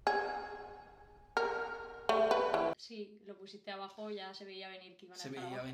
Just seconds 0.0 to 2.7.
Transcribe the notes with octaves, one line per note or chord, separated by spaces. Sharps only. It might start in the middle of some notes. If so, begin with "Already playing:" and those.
G#4
A#4
A3
B4
E3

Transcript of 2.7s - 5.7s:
Sí, lo pusiste abajo, ya se veía venir que iban a Se estar veía abajo.